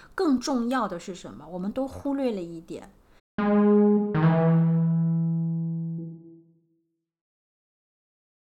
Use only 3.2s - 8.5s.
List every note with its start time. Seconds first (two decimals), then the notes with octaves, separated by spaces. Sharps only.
3.38 G#3
4.14 D#3
4.23 E3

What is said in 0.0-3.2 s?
更重要的是什么？我们都忽略了一点，